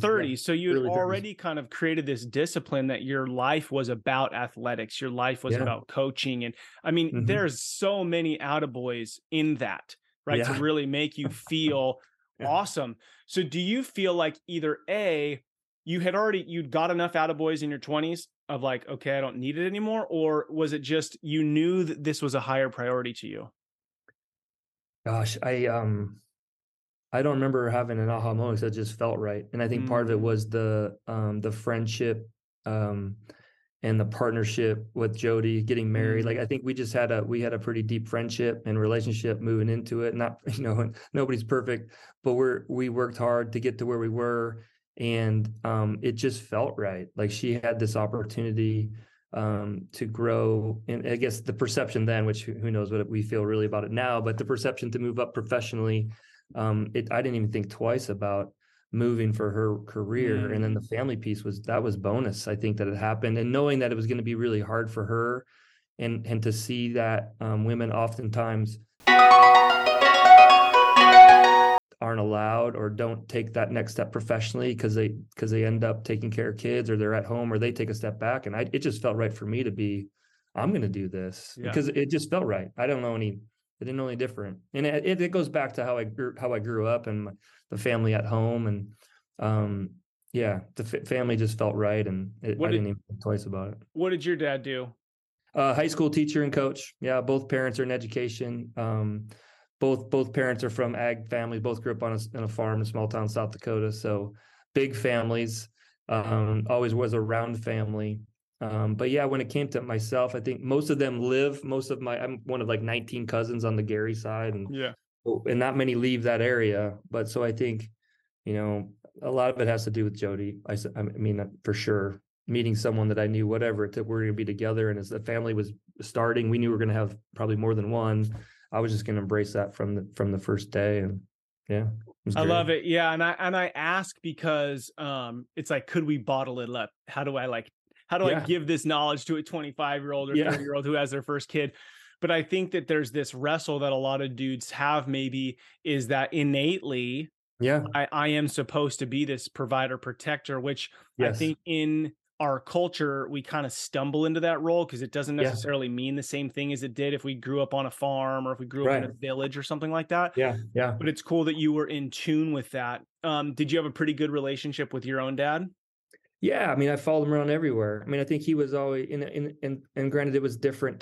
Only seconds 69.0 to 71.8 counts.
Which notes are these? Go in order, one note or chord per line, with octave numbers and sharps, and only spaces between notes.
B3 F#4 B5
D#6
C#6
B5
A#5
F5
D#5
C#4 F#4 C#5
C#5
F#5
D#5
C#5
B4
B3 F#4 C#5
F#5
G#5
A#5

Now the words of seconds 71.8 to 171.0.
aren't allowed or don't take that next step professionally because they because they end up taking care of kids or they're at home or they take a step back. And I it just felt right for me to be. I'm going to do this yeah. because it just felt right. I don't know any it didn't know any different. And it, it goes back to how I grew, how I grew up and my, the family at home and um, yeah, the f- family just felt right, and it, I did, didn't even think twice about it. What did your dad do? Uh, high school teacher and coach. Yeah, both parents are in education. Um, both both parents are from ag families. Both grew up on a, a farm in small town South Dakota. So big families. Um, always was a round family. Um, but yeah, when it came to myself, I think most of them live. Most of my I'm one of like 19 cousins on the Garry side, and yeah, and not many leave that area. But so I think, you know, a lot of it has to do with Jody. I, I mean, for sure, meeting someone that I knew, whatever that we are going to be together. And as the family was starting, we knew we were going to have probably more than one. I was just going to embrace that from the from the first day, and yeah, I love it. Yeah, and I and I ask because um, it's like, could we bottle it up? How do I like? How do yeah. I give this knowledge to a 25 year old or 30 year old who has their first kid? But I think that there's this wrestle that a lot of dudes have. Maybe is that innately yeah. I, I am supposed to be this provider protector which yes. i think in our culture we kind of stumble into that role because it doesn't necessarily yeah. mean the same thing as it did if we grew up on a farm or if we grew up right. in a village or something like that. Yeah yeah. But it's cool that you were in tune with that. Um, did you have a pretty good relationship with your own dad? Yeah i mean i followed him around everywhere. I mean i think he was always in in, in and granted it was different